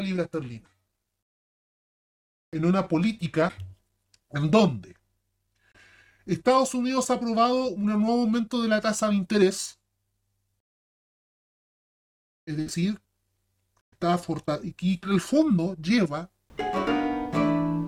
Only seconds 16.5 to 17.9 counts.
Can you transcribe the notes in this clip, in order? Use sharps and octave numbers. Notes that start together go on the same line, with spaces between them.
G#4 F#5
G3 C#4 D#4 E4 F#4
B3 D4 D#4 A#4 F5
E3 A3 D4 E4 B4 D5